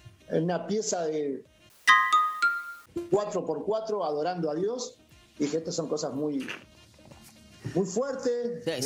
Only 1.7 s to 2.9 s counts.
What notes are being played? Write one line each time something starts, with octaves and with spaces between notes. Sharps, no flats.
C6 D#6 G#6 A#6 B6
D#6
F6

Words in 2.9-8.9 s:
4x4 adorando a Dios. Y dije, estas son cosas muy, muy fuertes.